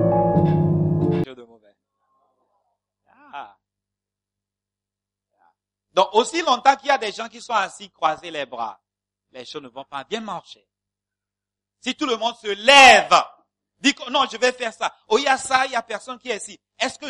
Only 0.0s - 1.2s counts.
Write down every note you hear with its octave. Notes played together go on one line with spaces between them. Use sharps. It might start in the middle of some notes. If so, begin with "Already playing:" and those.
Already playing: A1 A2 F3 C#5 D5
G#5
G#1 F#2 F3
D3 F3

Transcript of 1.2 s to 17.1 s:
chose de mauvais. Ah, Donc, aussi longtemps qu'il y a des gens qui sont assis croisés les bras, les choses ne vont pas bien marcher. Si tout le monde se lève, dit que non, je vais faire ça. Oh, il y a ça, il y a personne qui est ici. Est-ce que